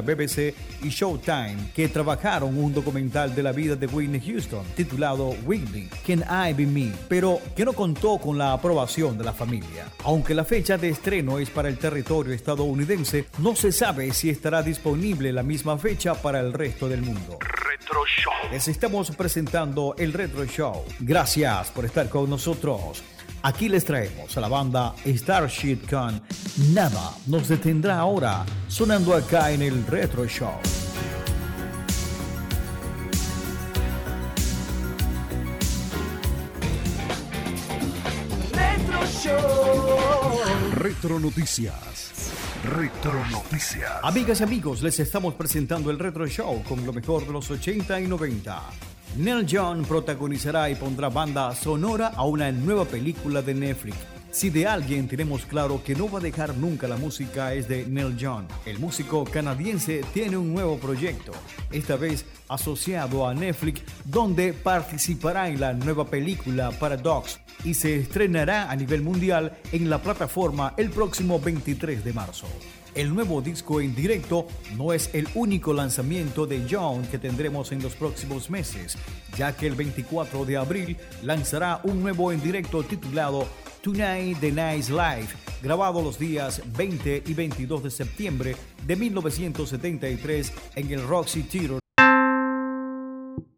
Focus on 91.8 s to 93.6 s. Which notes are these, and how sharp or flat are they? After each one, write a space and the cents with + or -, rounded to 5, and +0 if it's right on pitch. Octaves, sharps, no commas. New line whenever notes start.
C4 +0 A5 +0